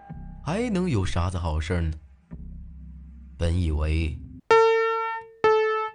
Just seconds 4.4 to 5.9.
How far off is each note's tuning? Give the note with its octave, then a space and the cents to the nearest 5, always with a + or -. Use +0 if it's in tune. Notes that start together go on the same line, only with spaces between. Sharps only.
A4 +40
A4 -20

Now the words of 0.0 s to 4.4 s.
还能有啥子好事呢？本以为